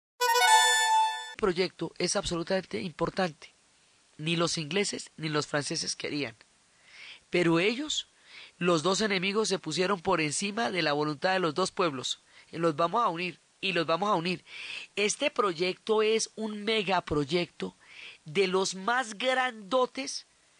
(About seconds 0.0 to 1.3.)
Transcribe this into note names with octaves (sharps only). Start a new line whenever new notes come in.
B4
A#5
B4
F#5
A5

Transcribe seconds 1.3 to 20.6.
proyecto es absolutamente importante. Ni los ingleses ni los franceses querían. Pero ellos, los dos enemigos, se pusieron por encima de la voluntad de los dos pueblos. Los vamos a unir y los vamos a unir. Este proyecto es un megaproyecto de los más grandotes